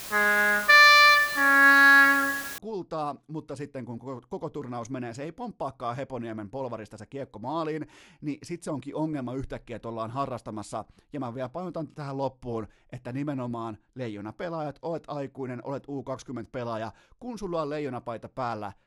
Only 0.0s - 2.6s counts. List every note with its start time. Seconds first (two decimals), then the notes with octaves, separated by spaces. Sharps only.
0.12 G#3
0.69 D5
1.38 C#4